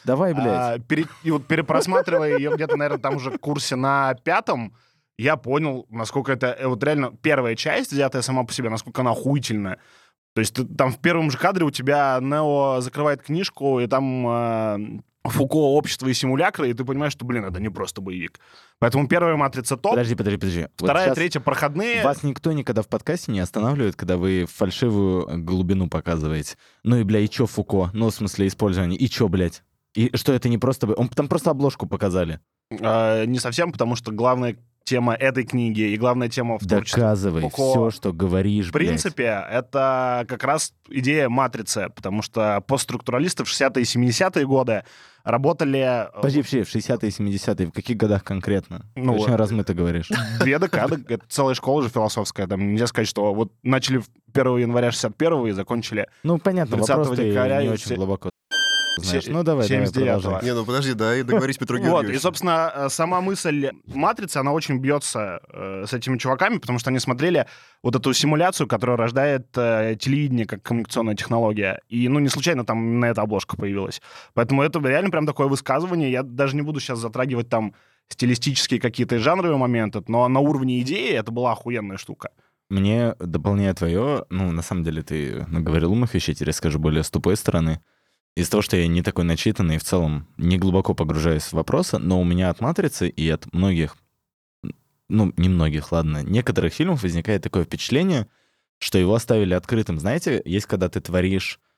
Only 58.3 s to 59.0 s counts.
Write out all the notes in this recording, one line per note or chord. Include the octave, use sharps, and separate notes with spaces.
G6